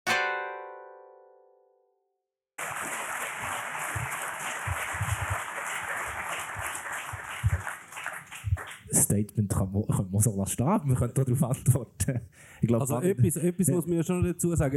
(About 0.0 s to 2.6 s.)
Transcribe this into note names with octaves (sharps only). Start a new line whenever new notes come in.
F#4 G4 A4 B4 C5 D5